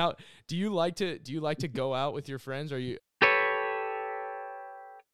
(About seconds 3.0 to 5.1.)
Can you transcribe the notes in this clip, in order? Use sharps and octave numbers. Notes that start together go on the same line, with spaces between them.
G4 A4 B4 C#5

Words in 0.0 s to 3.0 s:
Now, do you like to do you like to go out with your friends, or you